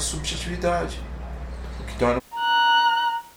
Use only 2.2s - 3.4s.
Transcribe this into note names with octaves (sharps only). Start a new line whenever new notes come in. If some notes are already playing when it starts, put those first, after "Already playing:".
A#5 F#6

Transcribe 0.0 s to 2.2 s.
subjetividade, o que torna